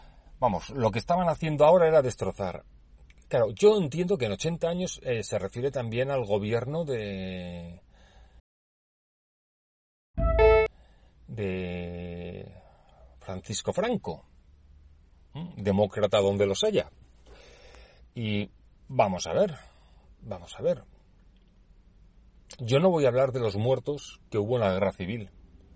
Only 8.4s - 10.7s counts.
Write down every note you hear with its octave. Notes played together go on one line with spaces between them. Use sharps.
A1 D#2 E5
A4 E5